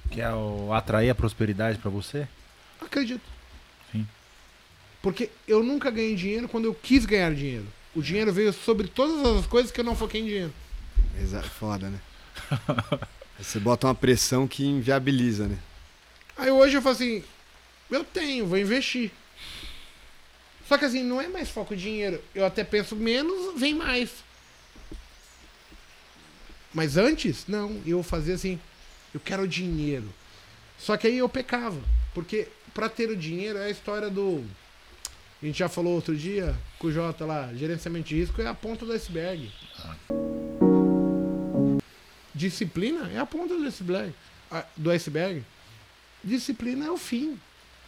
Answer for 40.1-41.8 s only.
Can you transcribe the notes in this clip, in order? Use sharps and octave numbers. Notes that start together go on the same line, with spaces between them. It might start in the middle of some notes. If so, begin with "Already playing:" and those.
Already playing: D#3 A#3 C#4 C#5
D#3 F#3 C#4 A#4
C#3 G#3 C#4 C#5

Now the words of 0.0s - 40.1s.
Que é o atrair a prosperidade pra você? Acredito. Sim. Porque eu nunca ganhei dinheiro quando eu quis ganhar dinheiro. O dinheiro veio sobre todas as coisas que eu não foquei em dinheiro. Exato. Foda, né? Você bota uma pressão que inviabiliza, né? Aí hoje eu falo assim, eu tenho, vou investir. Só que assim, não é mais foco dinheiro. Eu até penso menos, vem mais. Mas antes, não, eu fazia assim, eu quero dinheiro. Só que aí eu pecava, porque pra ter o dinheiro é a história do a gente já falou outro dia com o Jota lá, gerenciamento de risco é a ponta do iceberg.